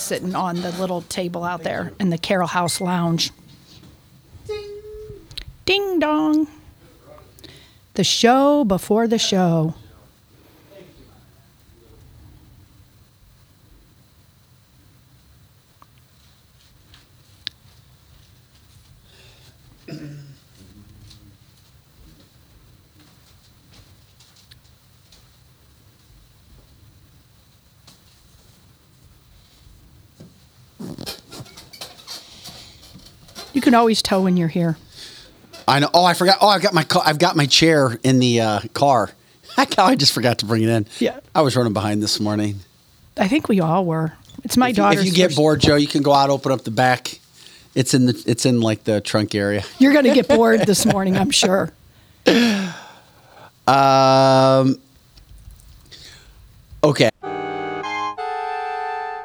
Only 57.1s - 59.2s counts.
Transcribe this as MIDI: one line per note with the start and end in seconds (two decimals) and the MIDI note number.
57.23 57.81 43
57.23 57.81 51
57.23 57.81 67
57.23 57.81 68
57.23 57.81 78
57.83 58.09 44
57.83 58.09 80
57.83 58.09 81
57.83 58.09 84
58.18 59.23 68
58.18 59.23 69
58.18 59.23 78
58.18 59.23 79
58.18 59.23 81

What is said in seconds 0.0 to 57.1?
sitting on the little table out there in the Carroll House Lounge. Ding. Ding dong. The show before the show. You can always tell when you're here. I know. Oh, I forgot. Oh, I've got my. I've got my chair in the uh, car. I just forgot to bring it in. Yeah. I was running behind this morning. I think we all were. It's my if you, if you get first- bored, Joe, you can go out, open up the back. It's in the. It's in like the trunk area. You're going to get bored this morning, I'm sure. Um. Okay,